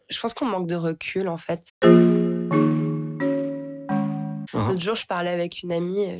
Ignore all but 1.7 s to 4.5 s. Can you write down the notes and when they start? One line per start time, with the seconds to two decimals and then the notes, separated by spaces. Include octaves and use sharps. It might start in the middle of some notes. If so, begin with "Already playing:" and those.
1.82 F3 A#3 F4 G#4 C5
2.51 D#3 A#3 D#4 G#4
3.20 C#4 F#4 C#5
3.89 D#3 G#3 C#4